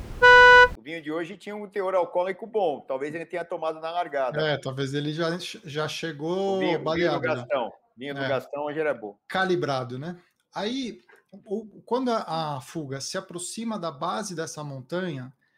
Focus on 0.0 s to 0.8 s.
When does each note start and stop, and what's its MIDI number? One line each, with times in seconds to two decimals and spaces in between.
0.23 0.63 71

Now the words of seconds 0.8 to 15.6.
O vinho de hoje tinha um teor alcoólico bom. Talvez ele tenha tomado na largada. É, talvez ele já, já chegou o vinho, baleado. Vinho do né? Gastão. Vinho do é. Gastão hoje era bom. Calibrado, né? Aí, o, quando a, a fuga se aproxima da base dessa montanha,